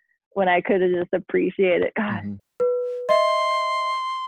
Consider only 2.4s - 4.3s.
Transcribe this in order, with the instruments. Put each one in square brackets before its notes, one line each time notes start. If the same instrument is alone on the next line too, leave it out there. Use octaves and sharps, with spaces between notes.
[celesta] B4
[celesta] D#5 E5 [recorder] C6